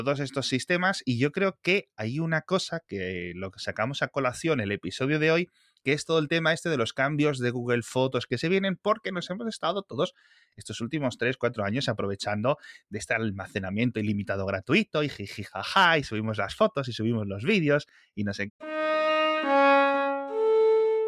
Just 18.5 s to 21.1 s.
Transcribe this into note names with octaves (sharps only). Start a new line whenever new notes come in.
D#4
C#4
A4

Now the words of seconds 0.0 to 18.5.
todos estos sistemas y yo creo que hay una cosa que lo que sacamos a colación el episodio de hoy que es todo el tema este de los cambios de Google Fotos que se vienen porque nos hemos estado todos estos últimos 3, 4 años aprovechando de este almacenamiento ilimitado gratuito y jijijaja y subimos las fotos y subimos los vídeos y no sé